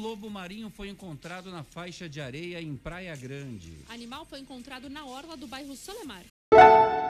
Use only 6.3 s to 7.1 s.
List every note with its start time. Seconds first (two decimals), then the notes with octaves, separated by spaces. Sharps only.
6.52 A4
6.55 E5
6.58 F#5
6.61 A5